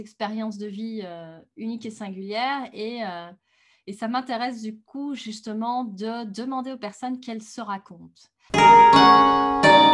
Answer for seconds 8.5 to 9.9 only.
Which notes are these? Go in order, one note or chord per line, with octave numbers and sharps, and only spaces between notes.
G#4 A#4
C#4 F#5
D#4 D5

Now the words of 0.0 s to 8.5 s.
expériences de vie uniques et singulières. Et ça m'intéresse du coup, justement, de demander aux personnes qu'elles se racontent.